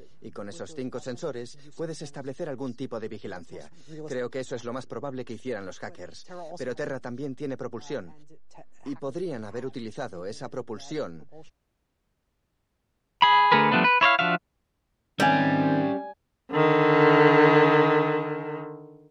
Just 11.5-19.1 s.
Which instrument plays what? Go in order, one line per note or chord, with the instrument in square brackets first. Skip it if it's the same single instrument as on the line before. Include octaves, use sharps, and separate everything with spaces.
[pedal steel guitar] G#4 B5
D3 A3 G#4 A#4 B4
F3 G3 A3 B3 D4
B4
E4 C#5 D5 F5
F3 D4 F#4 E5 F5
[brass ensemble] D#3 C4 [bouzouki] G3 [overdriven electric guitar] C#4 E5 [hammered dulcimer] G#5 D6
[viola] D3 D#3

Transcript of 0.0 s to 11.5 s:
y con esos cinco sensores puedes establecer algún tipo de vigilancia. Creo que eso es lo más probable que hicieran los hackers. Pero Terra también tiene propulsión y podrían haber utilizado esa propulsión